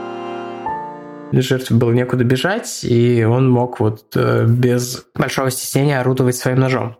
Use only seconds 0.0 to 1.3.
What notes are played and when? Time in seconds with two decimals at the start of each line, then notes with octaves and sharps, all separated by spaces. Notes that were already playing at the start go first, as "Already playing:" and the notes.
Already playing: A#2 G3 C4 F4
0.65 D3 F3 A#3 D4 A5